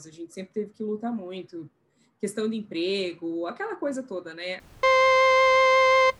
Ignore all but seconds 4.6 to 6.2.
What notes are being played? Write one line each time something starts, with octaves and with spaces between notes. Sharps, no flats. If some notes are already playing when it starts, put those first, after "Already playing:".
C5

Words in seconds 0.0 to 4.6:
A gente sempre teve que lutar muito, questão de emprego, aquela coisa toda, né?